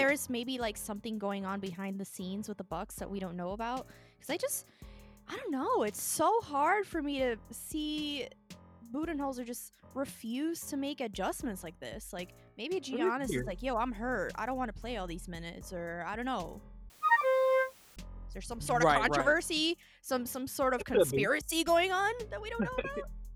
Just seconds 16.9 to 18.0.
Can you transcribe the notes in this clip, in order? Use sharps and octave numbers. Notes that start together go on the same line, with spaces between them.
D#6
A#5
D6
C5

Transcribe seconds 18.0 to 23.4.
Is there some sort of Right, right. controversy, some some sort of It conspiracy going on that we don't know about?